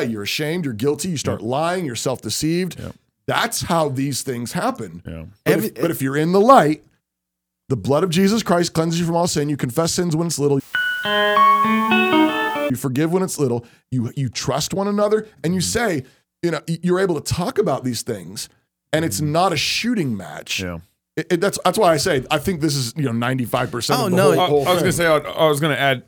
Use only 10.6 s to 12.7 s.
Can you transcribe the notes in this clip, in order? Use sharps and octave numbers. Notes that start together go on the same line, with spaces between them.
F#6
G#3
C#6
A3
F#4
D#4
A4
D4